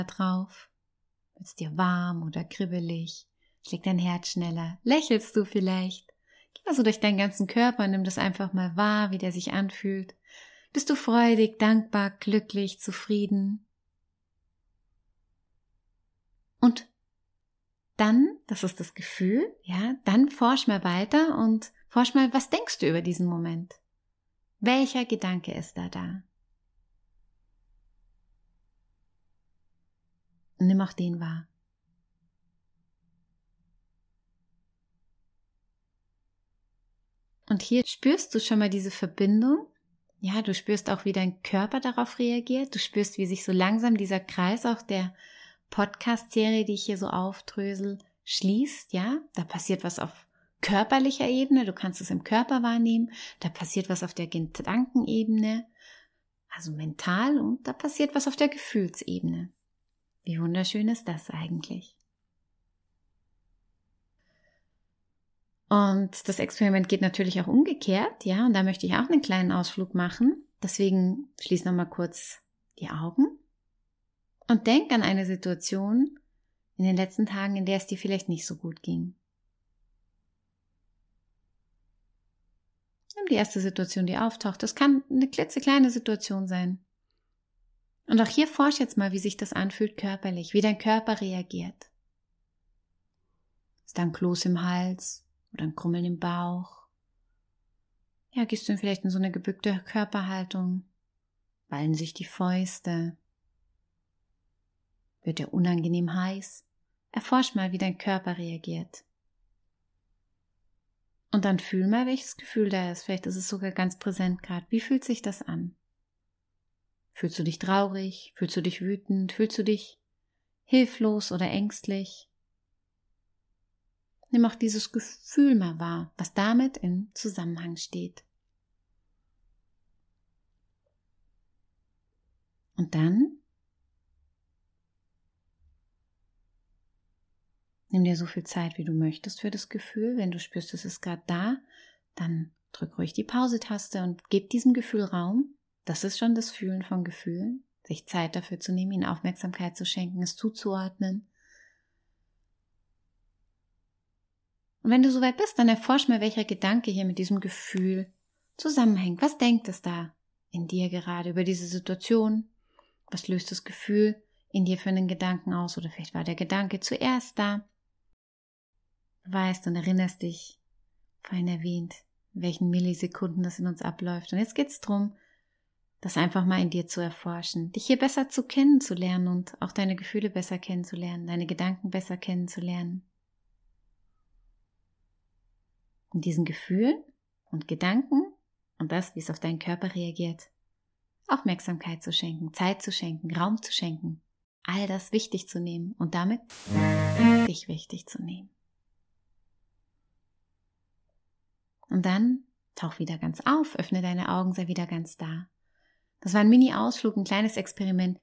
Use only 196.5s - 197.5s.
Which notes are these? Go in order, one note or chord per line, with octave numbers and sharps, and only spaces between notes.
G#2 D#3
A#3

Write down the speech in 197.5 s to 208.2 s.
dich wichtig zu nehmen. Und dann tauch wieder ganz auf, öffne deine Augen, sei wieder ganz da. Das war ein Mini-Ausflug, ein kleines Experiment,